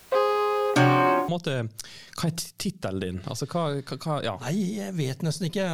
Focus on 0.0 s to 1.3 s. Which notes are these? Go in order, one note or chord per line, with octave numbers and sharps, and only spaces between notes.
G#4 C5
C3 F3 C#4 D4 F#4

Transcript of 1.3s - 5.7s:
en måte, hva er tittelen din? Altså, hva, hva, ja. Nei, jeg vet nesten ikke.